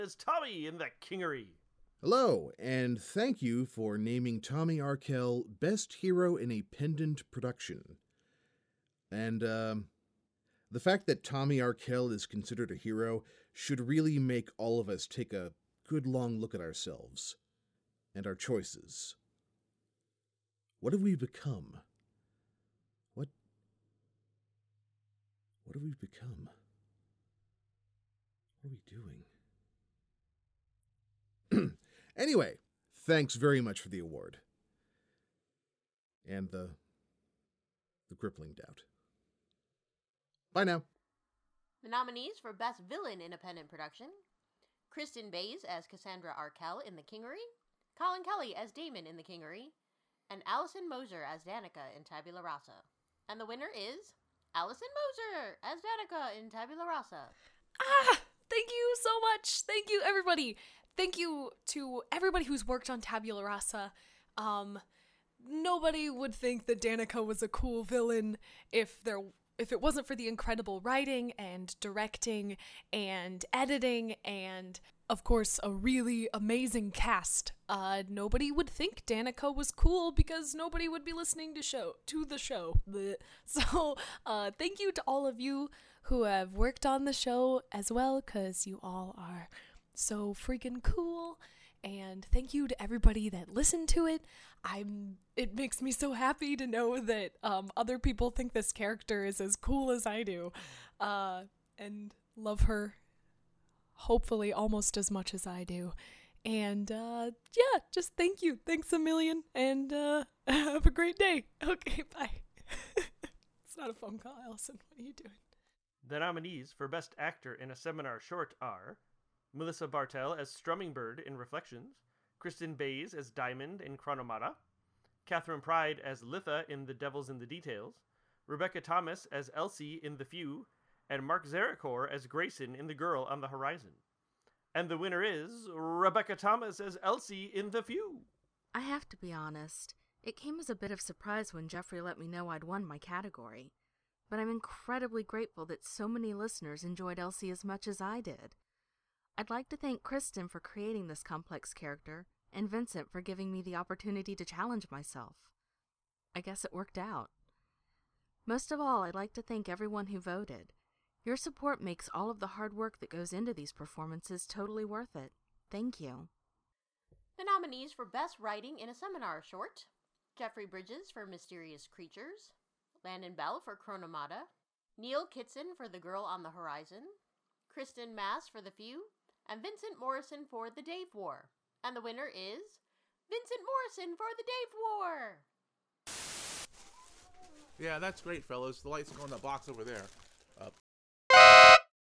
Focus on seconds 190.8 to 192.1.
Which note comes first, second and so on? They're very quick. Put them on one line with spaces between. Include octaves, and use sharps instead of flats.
C5 F#5 D#5 E5